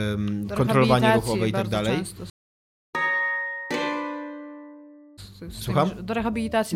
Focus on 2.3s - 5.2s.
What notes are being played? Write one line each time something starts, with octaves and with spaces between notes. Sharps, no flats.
C#5 A#5 D#6 A#6
D4 B4 C5 B6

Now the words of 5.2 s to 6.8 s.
Słucham? Do rehabilitacji.